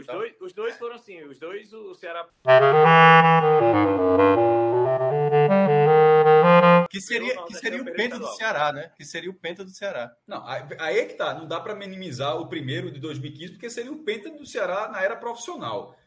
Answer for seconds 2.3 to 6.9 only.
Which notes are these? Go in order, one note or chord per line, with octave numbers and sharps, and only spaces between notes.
C3
C#3
D#3
E3
E3
D#3
A#2
G#2
G2
F#2
G2
A#2
B2
C3
C3
D3
D3
G3
D3
D#3
D#3
F3
F3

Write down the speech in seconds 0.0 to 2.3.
os, dois, os dois foram assim, os dois o Ceará.